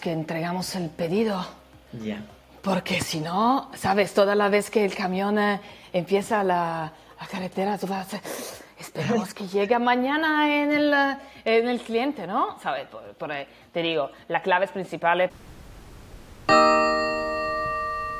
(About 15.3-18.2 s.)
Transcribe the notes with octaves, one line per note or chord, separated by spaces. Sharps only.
A#3 D#4 G4 D#5 D6 E6 A#6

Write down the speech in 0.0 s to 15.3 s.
que entregamos el pedido. Ya. Porque si no, sabes, toda la vez que el camión empieza la la carretera, tú esperamos que llegue mañana en el, en el cliente, ¿no? ¿Sabes? Por, te digo, las claves principales